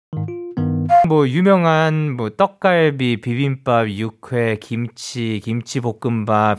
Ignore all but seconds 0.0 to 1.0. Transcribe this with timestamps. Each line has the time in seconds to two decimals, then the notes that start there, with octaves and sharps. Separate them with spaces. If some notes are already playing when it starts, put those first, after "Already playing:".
0.13 G#2 D#3
0.28 F4
0.57 G2 D#3 B3
0.90 F5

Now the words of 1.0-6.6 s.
뭐 유명한 뭐 떡갈비, 비빔밥, 육회, 김치, 김치볶음밥,